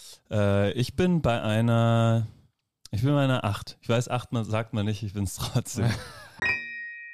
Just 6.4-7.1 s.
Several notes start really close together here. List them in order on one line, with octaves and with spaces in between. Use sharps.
A#6 D#7 D7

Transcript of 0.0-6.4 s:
Äh, ich bin bei einer, ich bin bei einer 8. Ich weiß, 8 man, sagt man nicht, ich bin es trotzdem.